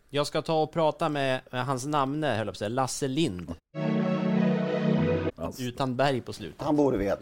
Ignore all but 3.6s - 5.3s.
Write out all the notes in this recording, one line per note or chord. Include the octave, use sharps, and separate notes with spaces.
D#3 F#3 A3 C#5 E5
C#5 E5
B4 D#5
B4 D#5
F#2 E3 B3 D#4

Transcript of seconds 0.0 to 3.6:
Jag ska ta och prata med, med hans namne, höll jag på att säga, Lasse Lind.